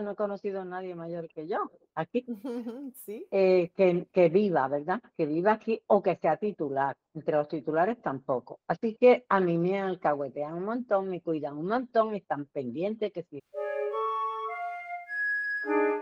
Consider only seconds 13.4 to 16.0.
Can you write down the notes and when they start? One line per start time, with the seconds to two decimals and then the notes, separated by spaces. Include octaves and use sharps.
13.54 G#4 C#5 D5
13.91 A4 C#6
14.48 F5
15.07 G#6
15.65 D4 D#4 G#4